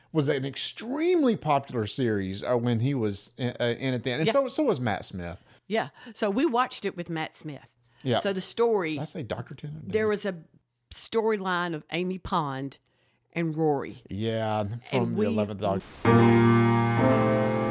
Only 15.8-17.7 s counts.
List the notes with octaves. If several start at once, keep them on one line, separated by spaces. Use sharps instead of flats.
A#2 G3 A#3 F4
C3 D#3 A3 C4